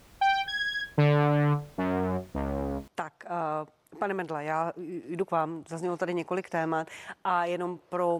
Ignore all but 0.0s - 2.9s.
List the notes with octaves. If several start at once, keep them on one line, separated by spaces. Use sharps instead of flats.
G5
G#6
D3
F#2
C#2